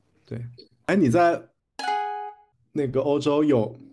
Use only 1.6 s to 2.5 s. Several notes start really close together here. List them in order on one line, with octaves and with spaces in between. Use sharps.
G#5 F#5 G#4